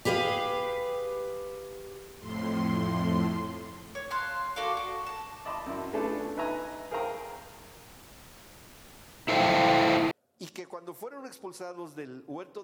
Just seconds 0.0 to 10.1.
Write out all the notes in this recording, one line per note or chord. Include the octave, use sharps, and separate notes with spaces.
G4 G#4 B4 E5 F5
F2 A2 C6
C#5
F5 A5 C6 F#6
F#4 A4 D5 F5
F#4
A5
D5 D#5 A5 B5 C6
F#2 E4
A3 B3 C#4 D4 F4 A4
D#4 B4 E5 G#5 A#5
G#4 A#4 C5 F5 G5 A#5
E4 A4 C5 D#5 F5 G5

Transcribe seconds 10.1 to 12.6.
Y que cuando fueron expulsados del huerto